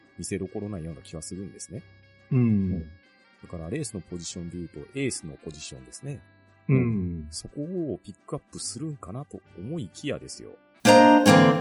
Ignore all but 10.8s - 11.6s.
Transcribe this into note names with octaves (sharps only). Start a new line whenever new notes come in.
A#3 D4 C5 D#5 A#5
D3 E3 A#3 C4 C#4